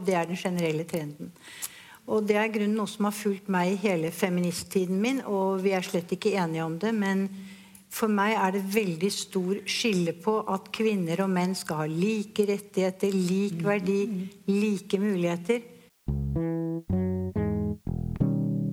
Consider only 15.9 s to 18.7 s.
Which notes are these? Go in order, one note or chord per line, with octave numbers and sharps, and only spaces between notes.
C#2
E3
F#2 F#3
E2 G#2 G#3
E1
B2 D#3 G3 C#4